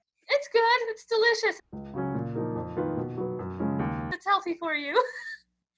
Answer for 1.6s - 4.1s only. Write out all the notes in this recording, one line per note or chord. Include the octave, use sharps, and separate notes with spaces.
C#2
C#3 F#3 C#4
A#2
F3 A#3 D#4 A#4
F2
D#3 A#3 F4 B4
B2
F#3 B3
F#2
C#3 F3 G#3 C#4
D#2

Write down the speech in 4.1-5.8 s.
It's healthy for you.